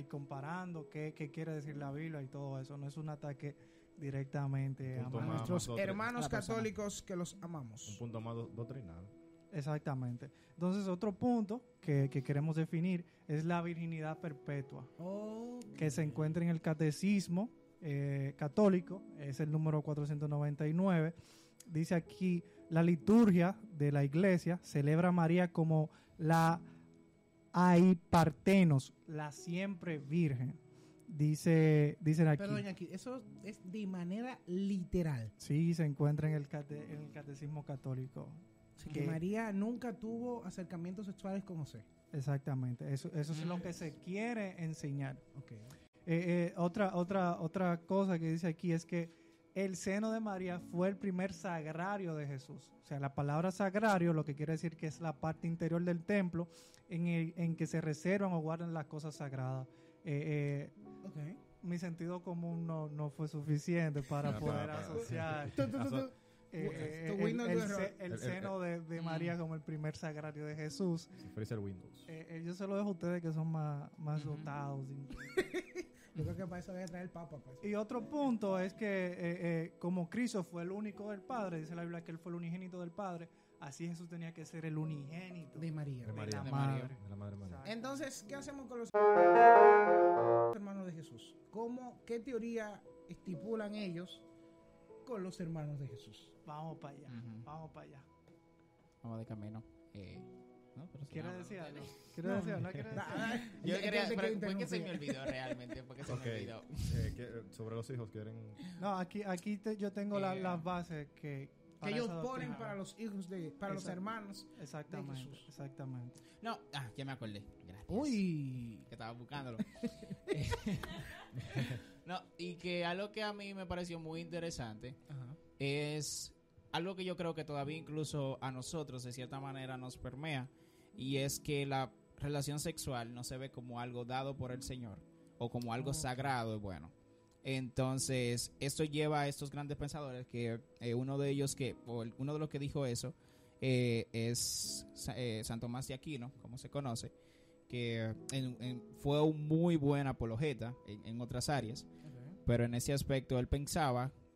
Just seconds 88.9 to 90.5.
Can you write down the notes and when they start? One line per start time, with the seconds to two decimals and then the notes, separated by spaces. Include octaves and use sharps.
88.94 G#3
89.15 F3
89.35 A#3
89.55 G#3
89.86 F3
90.16 A#2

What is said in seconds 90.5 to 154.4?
hermanos de Jesús? ¿Cómo, ¿Qué teoría estipulan ellos con los hermanos de Jesús? Vamos para allá, Ujú. vamos para allá. Vamos de camino. Eh, ¿no? Pero si ¿Quieres no, decir algo? no. ¿Quieres decir algo? Yo quería, pero quiero ¿por qué se me olvidó realmente? ¿Por qué se Ok. me olvidó? Eh, que, sobre los hijos quieren... No, aquí, aquí te- yo tengo la- Eh, las bases que... Que ellos ponen para los hijos de, para los hermanos. Exactamente, de Jesús. exactamente. No, ah, ya me acordé. Gracias. Uy. que estaba buscándolo. no, y que algo que a mí me pareció muy interesante Ajá. es algo que yo creo que todavía incluso a nosotros de cierta manera nos permea y es que la relación sexual no se ve como algo dado por el Señor o como algo sagrado y bueno. Entonces, esto lleva a estos grandes pensadores que eh, uno de ellos que, o el- uno de los que dijo eso, eh, es eh, San Tomás de Aquino, como se conoce, que en- en- fue un muy buen apologeta en, en otras áreas, pero en ese aspecto él pensaba